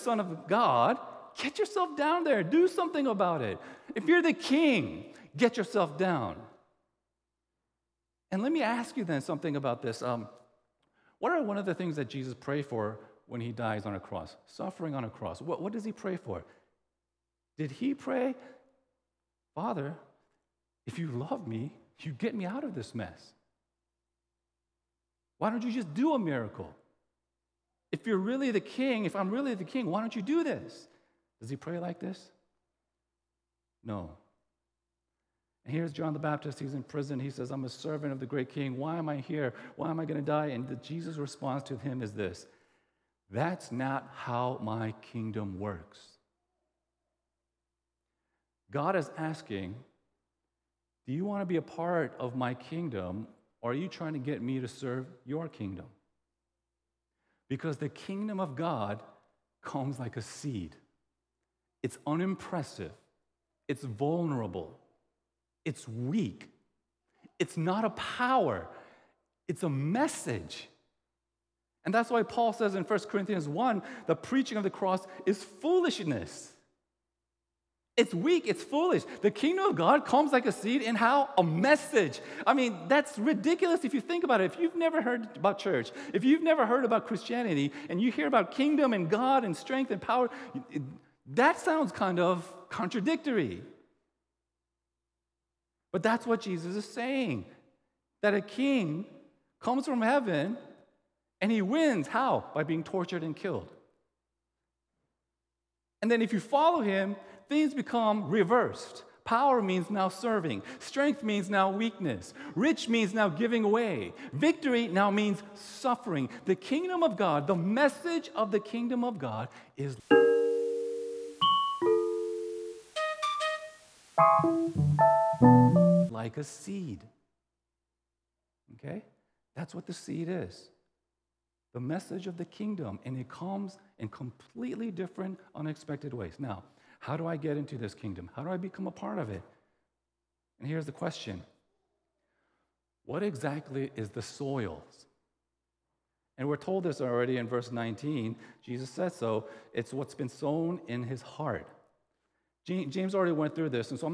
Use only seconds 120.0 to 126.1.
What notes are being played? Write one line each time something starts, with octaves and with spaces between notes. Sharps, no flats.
D4 G4 A#4 F7
C#6 F#7 G7
F4 A4
D#5
D6
D#5
E5 G#5 C6 C#6 D#6
E4
F#2 D3
E5 A5
E2 B2 B3 D4 A5
F3 D5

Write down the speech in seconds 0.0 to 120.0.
Son of God, get yourself down there, do something about it. If you're the king, get yourself down. And let me ask you then something about this. Um, what are one of the things that Jesus prayed for when he dies on a cross? Suffering on a cross. What, what does he pray for? Did he pray, Father, if you love me, you get me out of this mess? Why don't you just do a miracle? If you're really the king, if I'm really the king, why don't you do this? Does he pray like this? No. And here's John the Baptist. He's in prison. He says, I'm a servant of the great king. Why am I here? Why am I going to die? And the Jesus' response to him is this That's not how my kingdom works. God is asking, Do you want to be a part of my kingdom, or are you trying to get me to serve your kingdom? Because the kingdom of God comes like a seed. It's unimpressive, it's vulnerable, it's weak, it's not a power, it's a message. And that's why Paul says in 1 Corinthians 1 the preaching of the cross is foolishness. It's weak, it's foolish. The kingdom of God comes like a seed in how? A message. I mean, that's ridiculous if you think about it. If you've never heard about church, if you've never heard about Christianity, and you hear about kingdom and God and strength and power, that sounds kind of contradictory. But that's what Jesus is saying that a king comes from heaven and he wins. How? By being tortured and killed. And then if you follow him, things become reversed. Power means now serving. Strength means now weakness. Rich means now giving away. Victory now means suffering. The kingdom of God, the message of the kingdom of God is